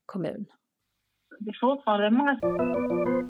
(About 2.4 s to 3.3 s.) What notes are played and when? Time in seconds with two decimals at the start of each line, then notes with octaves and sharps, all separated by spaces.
2.43 F3 D5
2.59 B3 E5
2.74 B3 D5
2.90 F3 D5
3.06 B3 C5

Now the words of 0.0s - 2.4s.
kommun. Det är fortfarande många